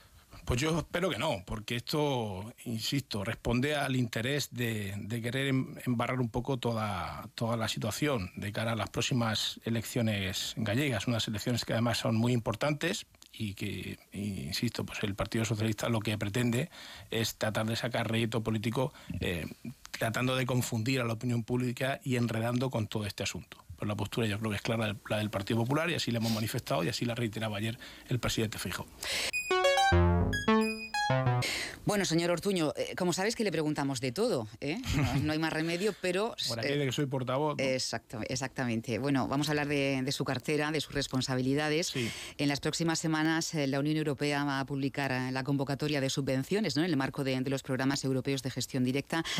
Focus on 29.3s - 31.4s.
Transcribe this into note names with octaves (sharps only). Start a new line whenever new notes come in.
D#7
F#4
C#5
G5
F2
G#1
G#6
A3
D#7
G#5
C3
B2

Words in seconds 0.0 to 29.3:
Pues yo espero que no, porque esto, insisto, responde al interés de, querer em, embarrar un poco toda, toda la situación de cara a las próximas elecciones gallegas, unas elecciones que además son muy importantes y que, insisto, pues el Partido Socialista lo que pretende es tratar de sacar rédito político eh, tratando de confundir a la opinión pública y enredando con todo este asunto. Pues la postura yo creo que es clara la del Partido Popular y así la hemos manifestado y así la reiteraba ayer el presidente Fijo.